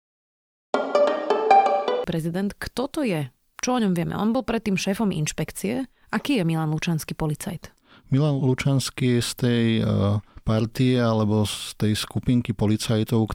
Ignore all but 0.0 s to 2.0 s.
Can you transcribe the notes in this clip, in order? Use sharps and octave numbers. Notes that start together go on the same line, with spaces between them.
C#4
D5
D#4
A4
G5
D5
B4